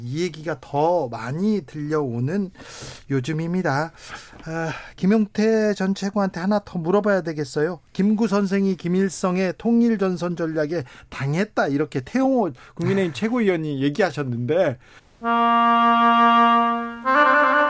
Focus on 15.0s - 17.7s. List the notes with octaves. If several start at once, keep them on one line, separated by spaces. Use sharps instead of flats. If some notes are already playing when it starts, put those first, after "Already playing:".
A#3
C4
D4
C4
D4
C4
D4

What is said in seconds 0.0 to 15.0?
이 얘기가 더 많이 들려오는 요즘입니다. 아, 김용태 전 최고한테 하나 더 물어봐야 되겠어요. 김구 선생이 김일성의 통일 전선 전략에 당했다 이렇게 태용호 국민의힘 최고위원이 얘기하셨는데